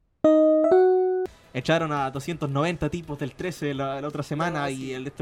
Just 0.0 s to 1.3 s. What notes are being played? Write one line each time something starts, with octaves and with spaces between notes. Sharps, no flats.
D#4 D#5
E5
F#4 F#5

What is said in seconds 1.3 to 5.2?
Echaron a 290 tipos del 13 la, la otra semana No, y el de este